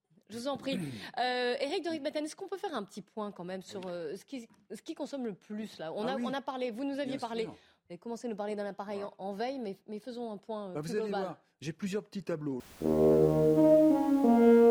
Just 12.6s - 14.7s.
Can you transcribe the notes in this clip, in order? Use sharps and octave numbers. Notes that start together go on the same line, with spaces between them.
D#2
D#3
D#4
C#4
A#3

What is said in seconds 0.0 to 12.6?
Je vous en prie. Euh, Eric de Ritmaten, est-ce qu'on peut faire un petit point quand même sur euh, ce, qui, ce qui consomme le plus là? On, ah a, oui. on a parlé, vous nous aviez Bien parlé, sûr. Vous avez commencé à nous parler d'un appareil en, en veille, mais, mais faisons un point euh, Bah, plus vous allez global. voir, j'ai plusieurs petits tableaux.